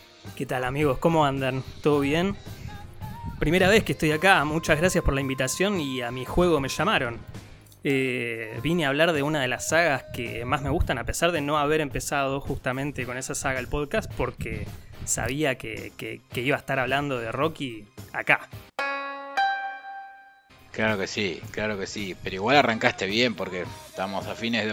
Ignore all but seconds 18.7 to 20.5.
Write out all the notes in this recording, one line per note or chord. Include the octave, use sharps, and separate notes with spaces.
C#4
G5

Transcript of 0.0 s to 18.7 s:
¿Qué tal amigos? ¿Cómo andan? ¿Todo bien? Primera vez que estoy acá, muchas gracias por la invitación y a mi juego me llamaron. Eh, vine a hablar de una de las sagas que más me gustan, a pesar de no haber empezado justamente con esa saga el podcast, porque sabía que, iba a estar hablando de Rocky acá.